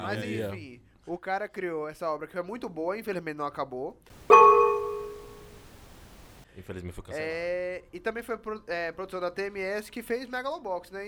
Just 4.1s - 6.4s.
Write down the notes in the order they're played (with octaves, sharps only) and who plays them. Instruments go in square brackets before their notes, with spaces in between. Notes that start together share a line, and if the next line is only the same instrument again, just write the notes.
[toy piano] G#4 A#4 A5 C#6